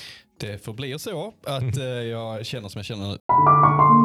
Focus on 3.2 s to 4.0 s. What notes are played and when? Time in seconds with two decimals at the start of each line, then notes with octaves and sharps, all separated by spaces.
3.29 B5
3.38 D3
3.47 D6
3.63 D3 C#6
3.79 C6
3.88 A#3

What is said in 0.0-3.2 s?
det förblir så att eh, jag känner som jag känner nu.